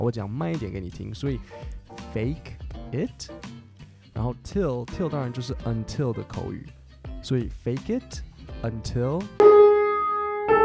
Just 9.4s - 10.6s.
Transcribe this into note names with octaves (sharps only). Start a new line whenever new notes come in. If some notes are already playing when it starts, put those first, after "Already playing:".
Already playing: G#4
A4